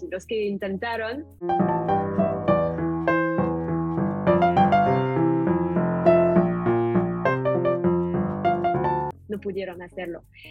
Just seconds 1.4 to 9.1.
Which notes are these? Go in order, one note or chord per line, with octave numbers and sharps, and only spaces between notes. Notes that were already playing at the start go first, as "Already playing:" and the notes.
Already playing: F3
G5
A1
A5
G2 G5
A1 E5
E2 D5
E3
E3 C5
E2
E3
G1
F2 D5
F5
G1 G5
F5
C3
E3
F2
F1
F3 E5
A#1
A#2
A#1
C3 C5
D5
F3
D5
F2
G1
F3 F5
F5
D2
A5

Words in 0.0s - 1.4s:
Y los que intentaron